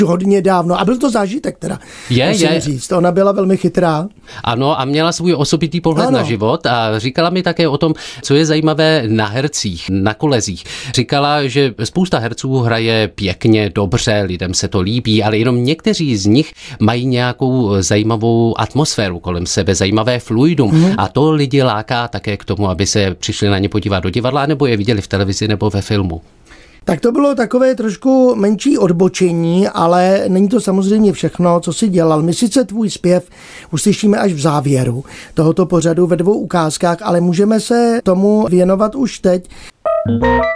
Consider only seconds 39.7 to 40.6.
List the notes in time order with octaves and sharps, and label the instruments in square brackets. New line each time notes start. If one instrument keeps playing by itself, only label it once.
[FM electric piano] D#5 E5
G#2 A#3
B1 B3 A#4 C5 A#5 A#6
E5 D6 B6